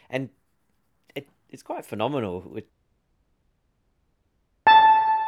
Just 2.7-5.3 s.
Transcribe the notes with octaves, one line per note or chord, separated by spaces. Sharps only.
A5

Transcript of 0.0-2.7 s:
And it, it's quite phenomenal.